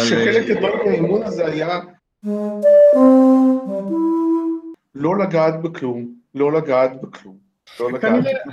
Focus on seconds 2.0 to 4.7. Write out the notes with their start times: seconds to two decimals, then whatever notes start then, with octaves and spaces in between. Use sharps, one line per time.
2.23 G#3
2.63 D5
2.94 C4
3.66 G3
3.89 E4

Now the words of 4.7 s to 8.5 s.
לא לגעת בכלום, לא לגעת בכלום. לא כנראה.